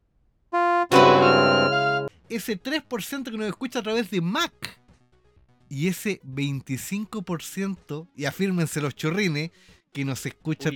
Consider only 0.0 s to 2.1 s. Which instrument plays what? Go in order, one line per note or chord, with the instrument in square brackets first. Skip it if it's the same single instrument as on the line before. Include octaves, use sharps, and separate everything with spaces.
[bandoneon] F4
[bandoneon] G2 C4 [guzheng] C#3 G#3 E4 [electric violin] F#4 B4
[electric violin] F6
[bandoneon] F5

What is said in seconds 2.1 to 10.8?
ese 3% que nos escucha a través de Mac y ese 25%, y afírmense los chorrines, que nos escucha Uy.